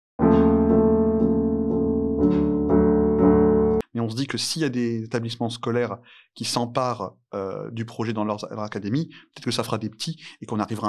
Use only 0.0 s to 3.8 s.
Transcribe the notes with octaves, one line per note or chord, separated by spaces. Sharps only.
D#2 C#3 F3 A3
D#2 C#3 F3 A3
D#2 C#3 F3 A3
D#2 C#3 F3 A3
D2 D3 F#3
D2 D3 F#3
D2 D3 F#3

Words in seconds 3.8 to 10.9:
Mais on se dit que s'il y a des établissements scolaires qui s'emparent du projet dans leur, leur académie, peut-être que ça fera des petits et qu'on arrivera